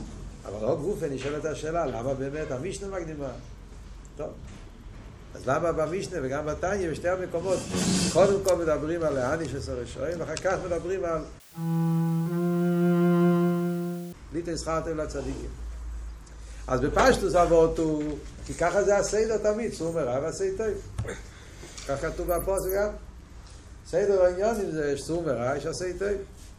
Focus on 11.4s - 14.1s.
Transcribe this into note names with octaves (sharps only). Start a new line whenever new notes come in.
E3
F3